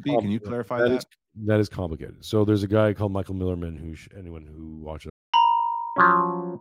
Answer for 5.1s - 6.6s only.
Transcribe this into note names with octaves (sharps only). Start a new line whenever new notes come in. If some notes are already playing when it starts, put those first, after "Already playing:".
A#5 B5
F3 F#3 C#4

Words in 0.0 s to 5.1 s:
be? Can you clarify That that? is- that is complicated. So there's a guy called Michael Millerman who sh- anyone who watches